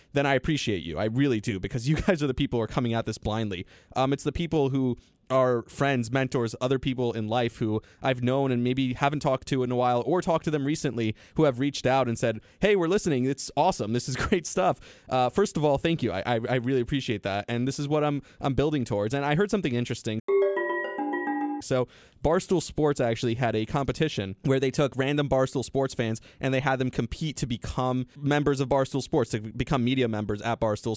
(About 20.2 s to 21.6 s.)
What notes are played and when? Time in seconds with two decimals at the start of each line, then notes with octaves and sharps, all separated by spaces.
20.28 G4
20.42 D5
20.57 F4
20.69 F4
20.84 C5
20.98 D4
21.13 F4
21.27 D4
21.41 D4